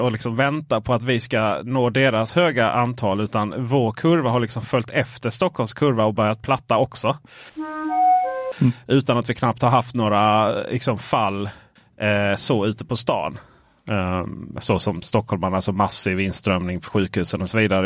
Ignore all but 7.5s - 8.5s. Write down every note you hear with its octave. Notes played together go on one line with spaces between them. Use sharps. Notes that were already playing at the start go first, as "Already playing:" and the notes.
D#4
F#5
C5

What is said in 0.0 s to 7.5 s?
och liksom väntar på att vi ska nå deras höga antal. Utan vår kurva har liksom följt efter Stockholms kurva och börjat platta också.